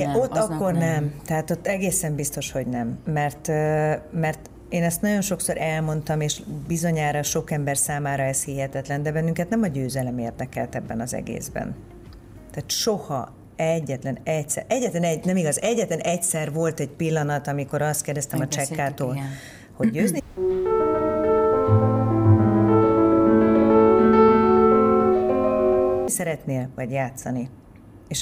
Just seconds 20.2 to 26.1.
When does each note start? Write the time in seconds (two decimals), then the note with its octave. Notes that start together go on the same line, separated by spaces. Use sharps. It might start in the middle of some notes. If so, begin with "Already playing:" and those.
20.37 F#3
20.51 F#3
20.66 A4
20.80 D#4
20.95 D#4
21.09 D#4
21.24 A4
21.38 A4
21.53 C4
21.67 A2
21.81 C4
21.96 C4
22.10 E4
22.25 A2
22.39 G#3
22.54 E4
22.68 A4
22.83 C#4
22.97 E4
23.12 C#4
23.26 A3
23.41 E4
23.55 C#4
23.70 A4
23.85 F#4
23.99 A3
24.13 A4
24.28 A3
24.43 F#4
24.57 A4
24.71 C4
24.86 F#4
25.00 F#4
25.15 D#5
25.29 C4
25.44 D#5
25.58 F#4
25.72 C4
25.87 C4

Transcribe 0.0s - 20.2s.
nem, ott akkor nem. nem. Tehát ott egészen biztos, hogy nem. Mert, mert én ezt nagyon sokszor elmondtam, és bizonyára sok ember számára ez hihetetlen, de bennünket nem a győzelem érdekelt ebben az egészben. Tehát soha egyetlen egyszer, egyetlen egy, nem igaz, egyetlen egyszer volt egy pillanat, amikor azt kérdeztem a Megbeszéltük, csekkától, igen. hogy győzni